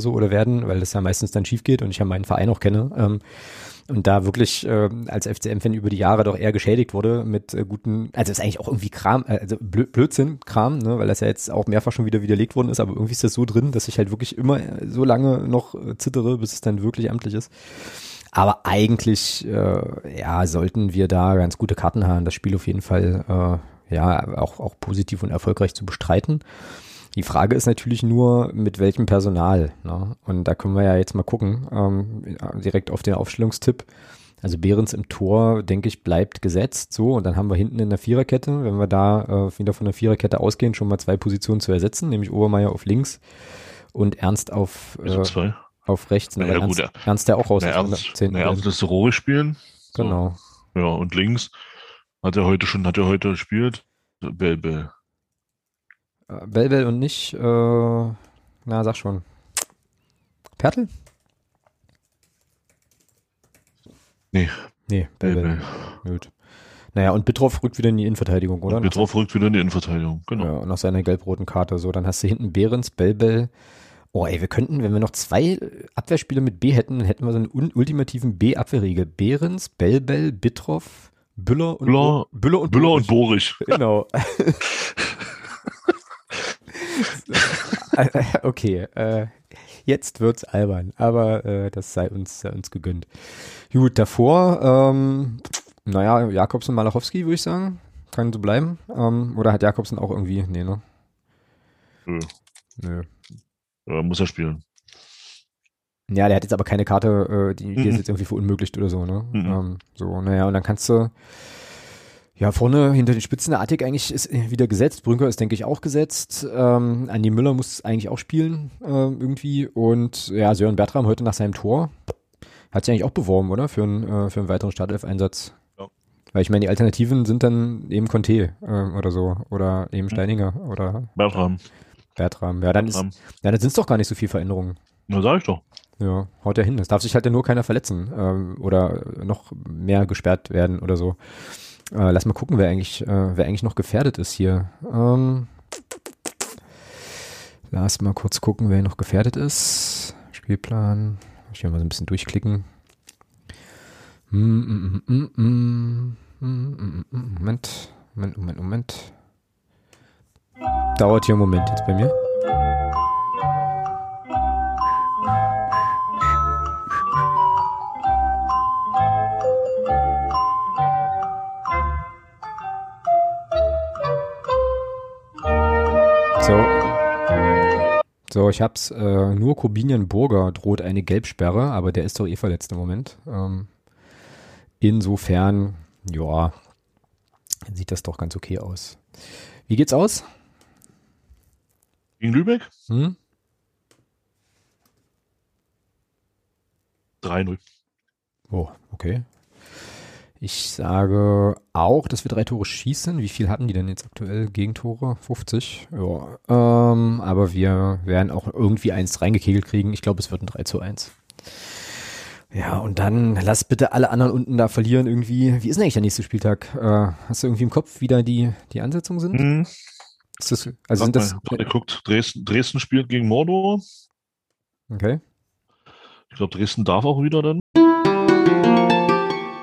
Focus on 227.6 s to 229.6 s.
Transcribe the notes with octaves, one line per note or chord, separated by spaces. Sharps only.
E4
G3
F#4
F3
A#3
C#6
A5
G4
C#6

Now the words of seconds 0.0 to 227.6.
so oder werden, weil das ja meistens dann schief geht und ich ja meinen Verein auch kenne. Ähm, und da wirklich äh, als FCM-Fan über die Jahre doch eher geschädigt wurde mit äh, guten, also ist eigentlich auch irgendwie Kram, äh, also Blö Blödsinn, Kram, ne, weil das ja jetzt auch mehrfach schon wieder widerlegt worden ist, aber irgendwie ist das so drin, dass ich halt wirklich immer so lange noch äh, zittere, bis es dann wirklich amtlich ist. Aber eigentlich, äh, ja, sollten wir da ganz gute Karten haben, das Spiel auf jeden Fall, äh, ja, auch, auch positiv und erfolgreich zu bestreiten. Die Frage ist natürlich nur, mit welchem Personal. Ne? Und da können wir ja jetzt mal gucken, ähm, direkt auf den Aufstellungstipp. Also Behrens im Tor, denke ich, bleibt gesetzt. So, und dann haben wir hinten in der Viererkette, wenn wir da äh, wieder von der Viererkette ausgehen, schon mal zwei Positionen zu ersetzen, nämlich Obermeier auf links und Ernst auf, äh, auf rechts. Naja, Ernst, gut, Ernst ja auch raus. Na, Ernst, na, Ernst lässt Rohre spielen. Genau. So. Ja, und links hat er heute schon, hat er heute gespielt. Bell, Bell. Äh, Bell und nicht, äh, na, sag schon. Pertl? Nee. Nee, Bell, Bell. Gut. Naja, und Bittroff rückt wieder in die Innenverteidigung, oder? Und Bittroff rückt wieder in die Innenverteidigung, genau. Ja, nach seiner gelb-roten Karte. So, dann hast du hinten Behrens, Bellbell. Oh, ey, wir könnten, wenn wir noch zwei Abwehrspieler mit B hätten, dann hätten wir so einen ultimativen B-Abwehrregel. Behrens, Bellbell, Bittroff, Büller und Büller, Büller und Büller und Borich. Genau. okay, äh, jetzt wird's albern, aber äh, das sei uns, sei uns gegönnt. Gut, davor, ähm, naja, Jakobsen, Malachowski, würde ich sagen. Kann so bleiben. Ähm, oder hat Jakobsen auch irgendwie, nee, ne? Nö. Nö. Ja, muss er spielen. Ja, der hat jetzt aber keine Karte, äh, die, die ist jetzt irgendwie verunmöglicht oder so, ne? Mhm. Ähm, so, naja, und dann kannst du, ja, vorne hinter den Spitzen der Attic eigentlich ist wieder gesetzt. Brünker ist, denke ich, auch gesetzt. Ähm, Andi Müller muss eigentlich auch spielen, äh, irgendwie. Und ja, Sören Bertram heute nach seinem Tor hat sich eigentlich auch beworben, oder? Für, einen äh, für einen weiteren Startelf-Einsatz. Ja. Weil ich meine, die Alternativen sind dann eben Conte äh, oder so. Oder eben Steininger oder Bertram. Bertram. Ja, dann Bertram. ist, ja, dann sind es doch gar nicht so viel Veränderungen. Na, sag ich doch. Ja, haut er hin. Es darf sich halt ja nur keiner verletzen ähm, oder noch mehr gesperrt werden oder so. Äh, lass mal gucken, wer eigentlich, äh, wer eigentlich noch gefährdet ist hier. Ähm, lass mal kurz gucken, wer noch gefährdet ist. Spielplan. Ich will mal so ein bisschen durchklicken. Hm, mm, mm, Moment, Moment, Moment, Moment. Dauert hier einen Moment jetzt bei mir. So, ich hab's. Äh, nur Corbinian Burger droht eine Gelbsperre, aber der ist doch eh verletzt im Moment. Ähm, insofern, ja, sieht das doch ganz okay aus. Wie geht's aus? Gegen Lübeck? Hm? 3-0. Oh, okay. Ich sage auch, dass wir drei Tore schießen. Wie viel hatten die denn jetzt aktuell? Gegentore? 50? Ja. Ähm, aber wir werden auch irgendwie eins reingekegelt kriegen. Ich glaube, es wird ein 3 zu 1. Ja, und dann lass bitte alle anderen unten da verlieren irgendwie. Wie ist denn eigentlich der nächste Spieltag? Äh, hast du irgendwie im Kopf, wie da die, die Ansetzungen sind? Mhm. Ist das, also sind das, Mal, geguckt, Dresden, Dresden spielt gegen Mordor. okay. Ich glaube, Dresden darf auch wieder dann.